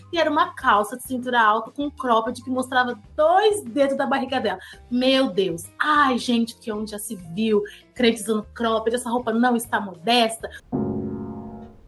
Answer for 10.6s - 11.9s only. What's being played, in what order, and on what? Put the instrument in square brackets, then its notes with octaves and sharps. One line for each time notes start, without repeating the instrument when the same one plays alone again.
[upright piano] C#2 F#2 A2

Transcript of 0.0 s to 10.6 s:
E era uma calça de cintura alta com um cropped que mostrava dois dedos da barriga dela. Meu Deus. Ai, gente, que onde já se viu crente usando cropped, essa roupa não está modesta.